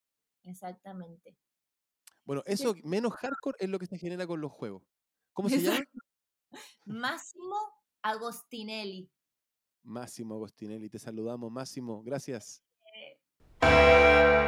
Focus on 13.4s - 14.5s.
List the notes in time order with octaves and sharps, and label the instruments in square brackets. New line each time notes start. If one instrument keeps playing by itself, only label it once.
[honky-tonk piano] D2 [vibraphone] B4 [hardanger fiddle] E5 F5 [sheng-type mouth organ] G5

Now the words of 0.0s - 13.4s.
Exactamente. Bueno, eso menos hardcore es lo que se genera con los juegos. ¿Cómo se llama? Máximo Agostinelli. Máximo Agostinelli, te saludamos, Máximo, gracias.